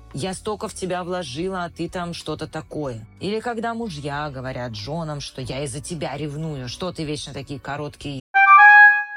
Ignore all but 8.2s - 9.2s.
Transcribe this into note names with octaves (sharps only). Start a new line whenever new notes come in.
G5
D6
G#5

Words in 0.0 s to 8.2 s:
Я столько в тебя вложила, а ты там что-то такое. Или когда мужья говорят женам, что я из-за тебя ревную, что ты вечно такие короткие